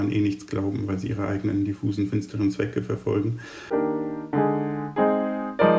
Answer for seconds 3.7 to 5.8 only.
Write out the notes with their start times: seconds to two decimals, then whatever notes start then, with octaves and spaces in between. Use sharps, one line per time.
3.71 D#3 A#3 D4 G4 A#4
4.33 D3 G#3 D#4 G#4
4.96 G#3 C4 D#4 G#4
5.59 F3 G#3 D#4 A#4 D5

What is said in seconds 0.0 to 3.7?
man eh nichts glauben, weil sie ihre eigenen diffusen, finsteren Zwecke verfolgen.